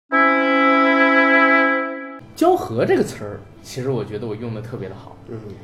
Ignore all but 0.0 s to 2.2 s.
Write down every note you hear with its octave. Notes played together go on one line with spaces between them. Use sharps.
C4 C#4 E4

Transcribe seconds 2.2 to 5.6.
交合这个词儿，其实我觉得我用的特别的好。嗯，